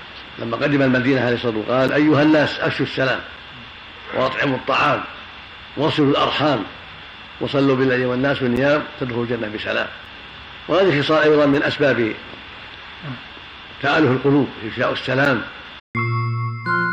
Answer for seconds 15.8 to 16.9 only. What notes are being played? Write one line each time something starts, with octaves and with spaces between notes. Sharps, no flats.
A#2 C#6 E6 C7
F3 C6 F6 F#6